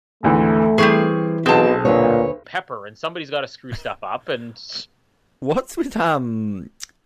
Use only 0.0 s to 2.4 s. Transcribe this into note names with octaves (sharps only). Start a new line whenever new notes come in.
G#1 D2 E3 A3
E3 G3 C4 G#4 C#6
B1 B2 C4 G#4 A5
D2 A#2 B4 C#5